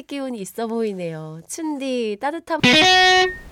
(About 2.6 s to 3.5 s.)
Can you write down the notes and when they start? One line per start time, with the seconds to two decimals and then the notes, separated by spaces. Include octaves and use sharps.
2.64 B3
2.73 D#4
2.82 F#4